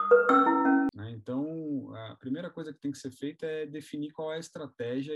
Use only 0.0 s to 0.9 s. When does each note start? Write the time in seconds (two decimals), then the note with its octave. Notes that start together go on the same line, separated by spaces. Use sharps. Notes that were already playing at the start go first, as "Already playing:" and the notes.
Already playing: D#6
0.11 B4
0.29 C#4 E6
0.46 E4
0.65 C#4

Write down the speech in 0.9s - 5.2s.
Né? Então, a primeira coisa que tem que ser feita é definir qual é a estratégia